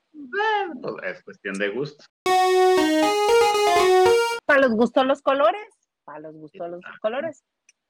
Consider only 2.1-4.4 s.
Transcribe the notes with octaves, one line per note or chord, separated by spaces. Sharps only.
F#4
D#4
G#4
A#4
G#4
G#4
F4
G#4
F#4
A#4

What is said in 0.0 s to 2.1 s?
Bueno, pues, es cuestión de gusto.